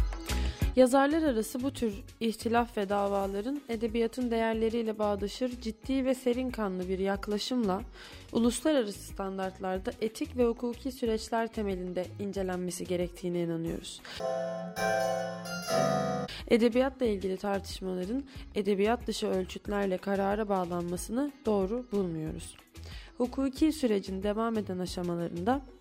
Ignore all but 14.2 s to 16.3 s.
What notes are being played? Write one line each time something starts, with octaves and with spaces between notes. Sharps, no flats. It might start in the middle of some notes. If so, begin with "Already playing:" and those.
Already playing: A2 F3 A3 F#5
A2 F3 A3 G5
F#5
F5
F5
F2 D3 G3 B3 E4 E5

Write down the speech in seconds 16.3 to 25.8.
Edebiyatla ilgili tartışmaların edebiyat dışı ölçütlerle karara bağlanmasını doğru bulmuyoruz. Hukuki sürecin devam eden aşamalarında